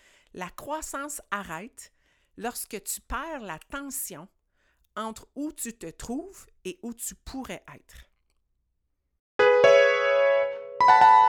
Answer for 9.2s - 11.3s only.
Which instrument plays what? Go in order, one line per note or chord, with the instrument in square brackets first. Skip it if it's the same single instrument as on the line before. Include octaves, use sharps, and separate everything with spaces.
[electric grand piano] G#4 B4
C#5 E5
B5
F#5 A5
F#5 A5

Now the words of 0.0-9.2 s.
La croissance arrête lorsque tu perds la tension entre où tu te trouves et où tu pourrais être.